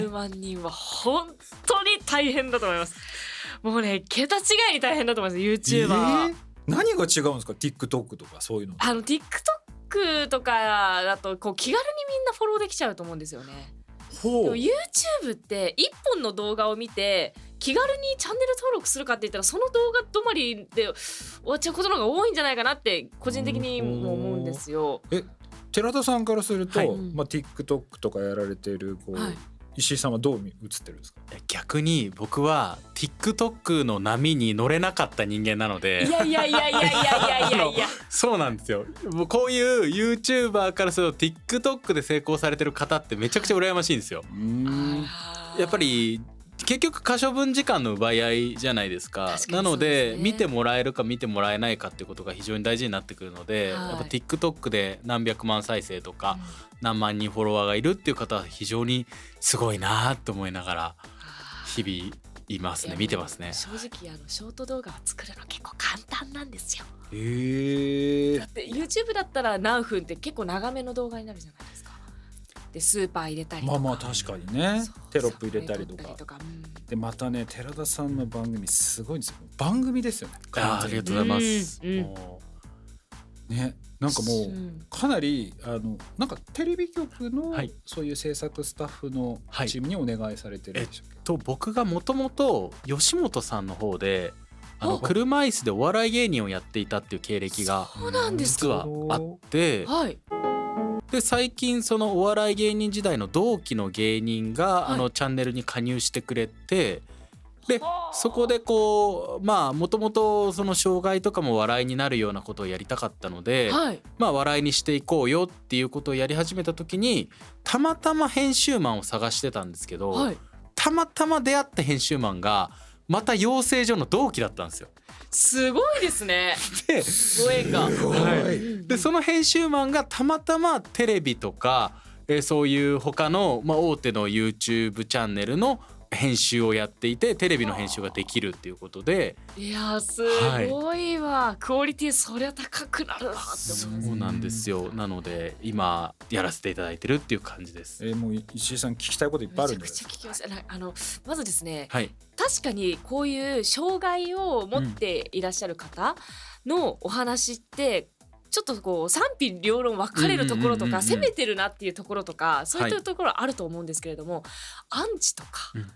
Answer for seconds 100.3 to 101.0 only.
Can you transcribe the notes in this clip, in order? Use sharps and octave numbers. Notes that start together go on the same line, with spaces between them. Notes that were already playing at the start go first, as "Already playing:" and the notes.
Already playing: E3 G#4
C4 G#4
A3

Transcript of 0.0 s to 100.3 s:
10万人は本 当に大変だと思います。もうね桁違 いに大変だと思います YouTuber は、えー？何が違うんですか？TikTok とかそういうの。あの TikTok とかだとこう気軽に みんなフォローできちゃうと思うんですよね。ほう。YouTube って一本の動画を見て気軽にチャンネル登録するかって言ったらその動画止まりで終わっちゃうことの方が多いんじゃないかなって個人的にも思うんですよ。え 寺田さんからすると、はい、まあ、TikTok とかやられてるこう、はい、石井さんはどう映ってるんですか？逆に僕は TikTok の波に乗れなかった人間なので。いやいやいやいやいやいやいやそうなんですよ。もうこういう YouTuber からすると TikTok で成功されてる方ってめちゃくちゃ羨ましいんですよ。やっぱり結局可処分時間の奪い合いじゃないですか。確かになので見てもらえるか見てもらえないかっていうことが非常に大事になってくるので、はい。やっぱ TikTok で何百万再生とか 何万人フォロワーがいるっていう方は非常にすごいなと思いながら日々いますね。見てますね。正直あのショート動画を作るの結構簡単なんですよ。へえだって YouTube だったら何分って結構長めの動画になるじゃないですか。でスーパー入れたりとか。まあまあ確かにね。テロップ入れたりとか。撮ったりとか。うん。でまたね寺田さんの番組すごいんですよ。番組ですよね。あーありがとうございます、うんうん。もねなんかもううん。かなりあのなんかテレビ局のはい。そういう制作スタッフのはい。チームにお願いされてるんでしょうと僕がもともと吉本さんの方であのあ。車椅子でお笑い芸人をやっていたっていう経歴がそうなんです実はあってはい。